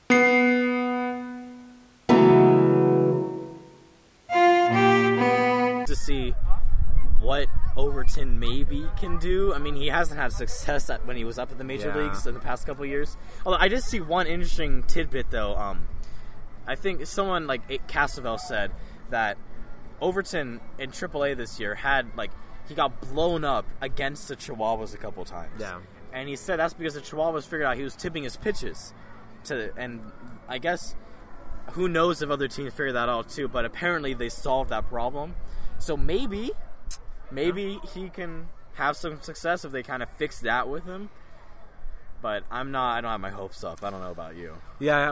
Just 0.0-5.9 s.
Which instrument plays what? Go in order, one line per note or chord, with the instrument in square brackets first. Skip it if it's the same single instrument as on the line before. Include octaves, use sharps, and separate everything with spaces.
[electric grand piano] B3 C7
[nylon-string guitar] C#3 E3 F#3 G#3 A3 B3
[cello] F4 F5
A#2 G4
B3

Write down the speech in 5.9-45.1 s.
to see what Overton maybe can do. I mean, he hasn't had success at, when he was up at the major Yeah. leagues in the past couple years. Although I did see one interesting tidbit though. Um, I think someone like Castavell said that Overton in AAA this year had like he got blown up against the Chihuahuas a couple times. Yeah. and he said that's because the Chihuahuas figured out he was tipping his pitches to, and I guess who knows if other teams figured that out too. But apparently they solved that problem. So maybe, maybe he can have some success if they kind of fix that with him. But I'm not. I don't have my hopes up. I don't know about you. yeah,